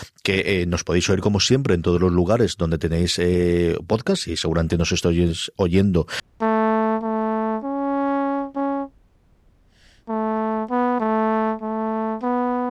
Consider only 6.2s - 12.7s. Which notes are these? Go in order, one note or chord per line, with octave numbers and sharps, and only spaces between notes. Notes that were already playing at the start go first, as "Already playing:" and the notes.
A3
A3
C#4
C#4
A3
B3
A3
A3
B3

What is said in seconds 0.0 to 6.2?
que eh, nos podéis oír como siempre en todos los lugares donde tenéis eh, podcast y seguramente nos estáis oyendo